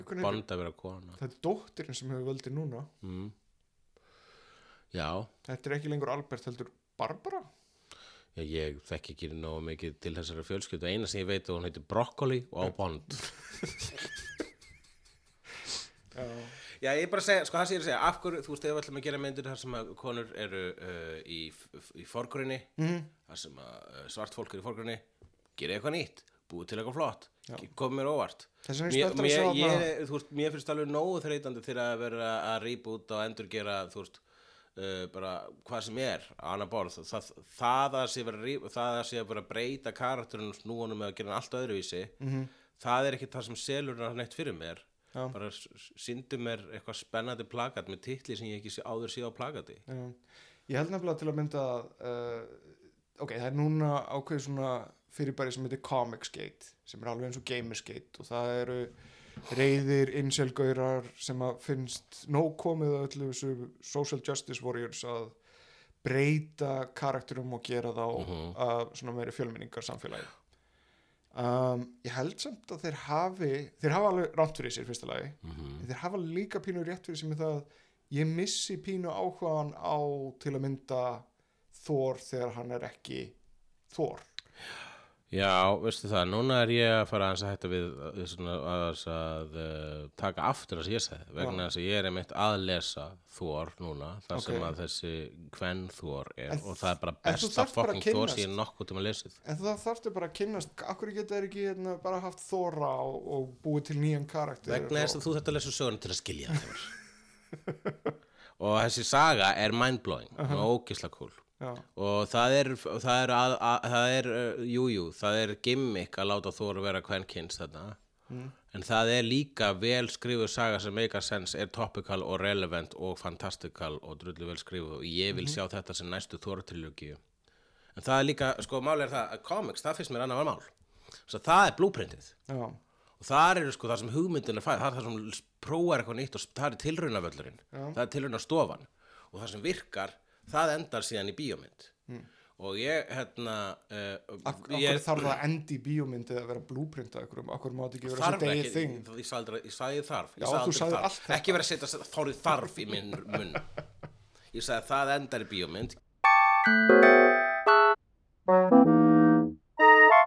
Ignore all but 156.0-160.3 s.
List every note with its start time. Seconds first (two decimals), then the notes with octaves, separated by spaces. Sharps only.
156.24 G5 A5 C#6 D6 A6 C#7
156.64 A3 F#6 G6 B6
156.89 B3 F#4 G#4 A#4 C5 C#5
157.03 E5 G5 D#6 G6 A6 C#7
157.66 G#4 E5 A5 C#6 E6 F#6
158.49 F#3
158.71 E3 A#3 C4
158.84 E2 E3 A#3 D#4
159.80 D#4 A4 D#5 A#5
160.10 E5 F5 A5 C6 C#6